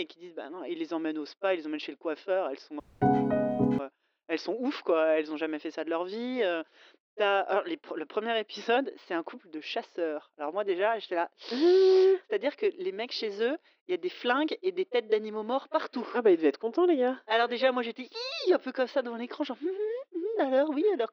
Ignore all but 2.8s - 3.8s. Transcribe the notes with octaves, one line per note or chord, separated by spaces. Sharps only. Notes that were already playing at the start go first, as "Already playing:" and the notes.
C#3 G#3 B3 F#5
D#5
C#3 G#3 B3